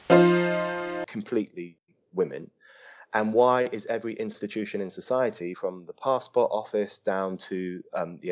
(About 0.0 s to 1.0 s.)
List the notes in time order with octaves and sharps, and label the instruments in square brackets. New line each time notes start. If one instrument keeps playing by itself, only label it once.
[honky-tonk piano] F3 D#4 F4 C5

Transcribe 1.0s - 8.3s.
completely women? And why is every institution in society, from the passport office down to um, the